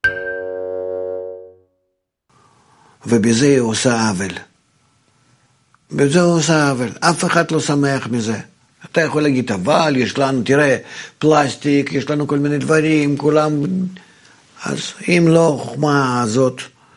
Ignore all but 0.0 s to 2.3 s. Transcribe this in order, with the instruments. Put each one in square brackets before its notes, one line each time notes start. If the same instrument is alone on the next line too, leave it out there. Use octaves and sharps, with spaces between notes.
[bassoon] F#2 [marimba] G6